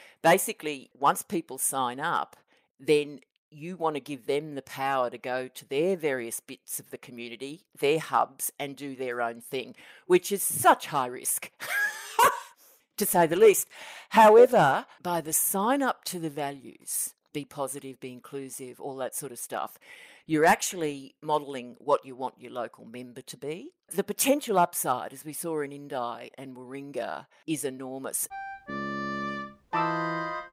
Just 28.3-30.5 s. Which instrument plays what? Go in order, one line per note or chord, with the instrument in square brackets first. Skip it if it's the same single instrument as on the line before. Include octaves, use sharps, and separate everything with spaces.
[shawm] G5
[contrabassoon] C#2 [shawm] D5
[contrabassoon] E3 [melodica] F4 D#5 B5 [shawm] C5 [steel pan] A5 D6 E6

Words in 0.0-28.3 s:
basically once people sign up, then you want to give them the power to go to their various bits of the community, their hubs, and do their own thing, which is such high risk. to say the least. However, by the sign up to the values, be positive, be inclusive, all that sort of stuff. You're actually modelling what you want your local member to be. The potential upside, as we saw in Indi and Warringah, is enormous.